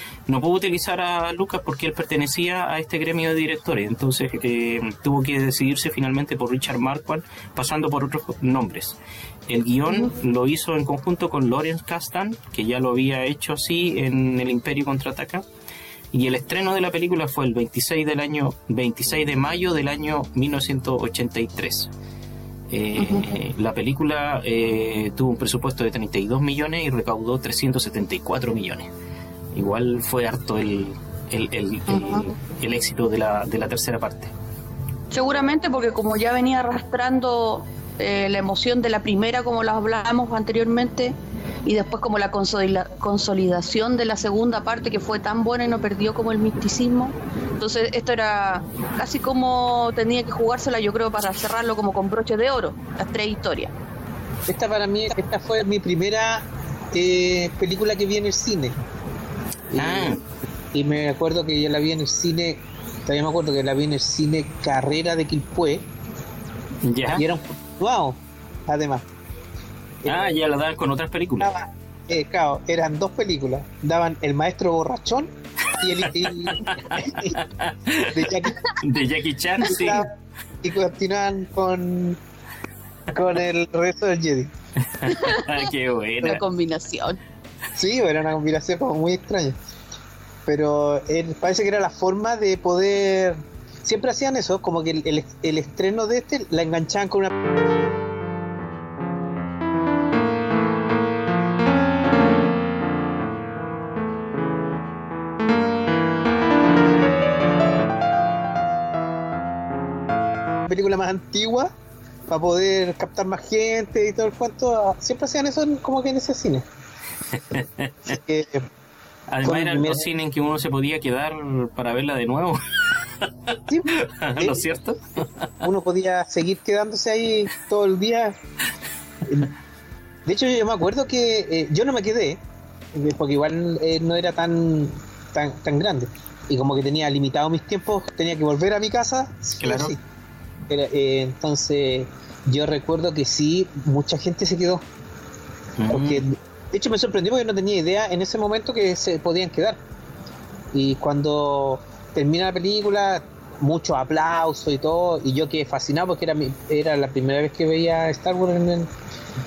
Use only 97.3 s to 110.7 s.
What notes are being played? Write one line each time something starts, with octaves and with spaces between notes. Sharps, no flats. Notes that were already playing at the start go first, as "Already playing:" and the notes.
Already playing: G2 G4
D3 F3 A4
A#4
A4
G2
F3
E2
C#3 F3
F2
E4
E3
D4
A2 A#3
E3 A3
A2 A#3
F3
A#3
F2 C#4
D3 F3 C#4
A#3
A3
A#3
F2
D3 F3
A2
E3
E2 A3
C#3 E3
E2
E3
A3
G2 A#3
E3
E2 A#3
E4
D4
D3 F3
A#4
E2 C#5
D5
D3 F3 D5
E5
A2
G5
F5
F3 G5
G5
E2 F5
E3 E5
F2 F5
C#3 F3
A2 F5
F5
E3